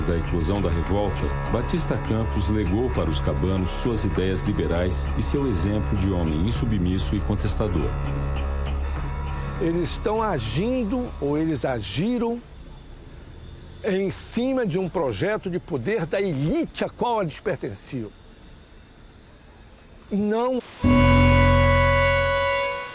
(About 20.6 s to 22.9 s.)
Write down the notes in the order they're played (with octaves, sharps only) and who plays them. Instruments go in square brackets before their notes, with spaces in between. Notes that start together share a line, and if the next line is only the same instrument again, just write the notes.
[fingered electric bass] F1 B3 D4 [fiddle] B4 C#5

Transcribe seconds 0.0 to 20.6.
da eclosão da revolta, Batista Campos legou para os cabanos suas ideias liberais e seu exemplo de homem insubmisso e contestador. Eles estão agindo ou eles agiram em cima de um projeto de poder da elite a qual eles pertenciam. Não